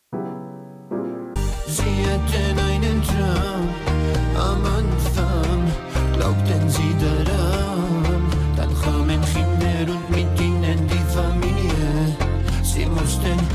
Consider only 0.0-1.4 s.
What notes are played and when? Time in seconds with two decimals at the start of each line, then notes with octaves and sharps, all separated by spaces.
0.12 C#3 F#3 B3 E4 G4
0.91 A#2 G3 C4 E4 G#4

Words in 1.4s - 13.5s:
Sie hatten einen Traum am Anfang, glaubten sie daran. Dann kamen Kinder und mit ihnen die Familie. Mussten